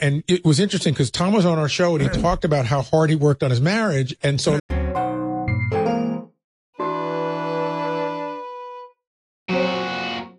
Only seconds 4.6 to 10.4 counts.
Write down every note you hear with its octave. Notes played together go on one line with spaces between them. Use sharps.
D2 F#3 C4 C#4
B1 D#3 C5 F#5 C6
G2 A#2 C7
E3 G#3 C4 A4 G5
A#3 A#4 F5
E3 D4 F#4 B4
A#2 F#3 C4 F#4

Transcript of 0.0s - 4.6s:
And it was interesting because Tom was on our show and he mm. talked about how hard he worked on his marriage. And so mm.